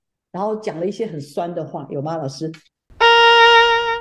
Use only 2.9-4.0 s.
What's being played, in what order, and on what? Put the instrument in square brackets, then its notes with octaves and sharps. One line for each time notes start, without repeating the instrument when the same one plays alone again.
[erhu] A#4